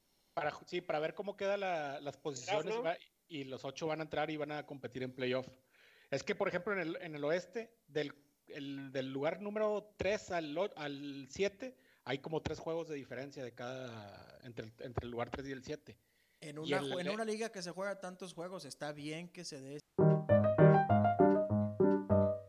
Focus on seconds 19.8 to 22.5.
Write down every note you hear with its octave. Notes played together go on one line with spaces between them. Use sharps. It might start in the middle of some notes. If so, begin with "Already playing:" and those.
D#3 G3
G#2 D5
D#5
D#3 G3 D5
G5
G#2 F5
F5
G3 D4 F5
D#5
G#2
G3 D4
G2 D#5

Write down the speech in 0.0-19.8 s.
Para, sí, para ver cómo quedan las posiciones y los ocho van a entrar y van a competir en playoff. Es que, por ejemplo, en el, en el oeste, del, del lugar número 3 al, al 7, hay como tres juegos de diferencia de cada entre, entre el lugar 3 y el 7. En una, en una liga que se juega tantos juegos, está bien que se dé